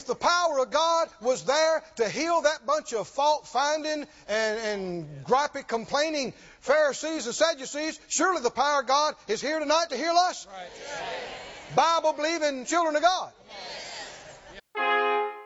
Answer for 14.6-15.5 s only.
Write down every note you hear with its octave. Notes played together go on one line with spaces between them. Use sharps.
C4 F4 G#4